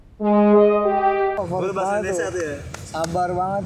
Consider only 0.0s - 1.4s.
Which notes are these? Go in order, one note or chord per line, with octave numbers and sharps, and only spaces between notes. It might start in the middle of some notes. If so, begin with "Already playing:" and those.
G#3
D#5
G4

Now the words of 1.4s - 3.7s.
favorit banget tuh. ya. Sabar banget